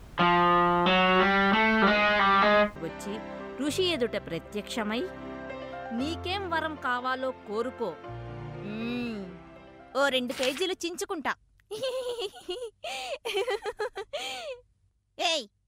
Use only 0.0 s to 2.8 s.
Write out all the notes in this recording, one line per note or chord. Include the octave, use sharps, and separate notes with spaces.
F3
F#3
G3
A3
G3
G#3
G3
G#3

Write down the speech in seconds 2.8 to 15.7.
వచ్చి ఋషి ఎదుట ప్రత్యక్షమై నీకేం వరం కావాలో కోరుకో. ఓ రెండు కేజీలు చించుకుంటా. ఏయ్